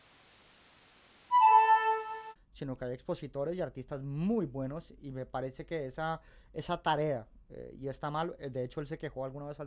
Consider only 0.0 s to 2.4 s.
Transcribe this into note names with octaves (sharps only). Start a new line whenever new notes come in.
B5
A5
A4